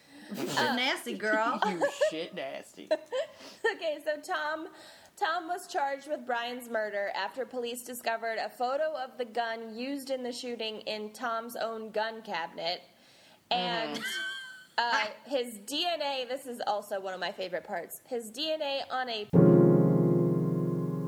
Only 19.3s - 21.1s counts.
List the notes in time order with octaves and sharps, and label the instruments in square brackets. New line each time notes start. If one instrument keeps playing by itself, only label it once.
[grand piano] C3 D#3 G#3 C#4 F4 [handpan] F3